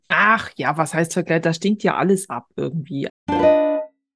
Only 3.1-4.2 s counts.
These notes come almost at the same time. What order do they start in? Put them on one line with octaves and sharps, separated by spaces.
D4 C5 F4 B4 D#5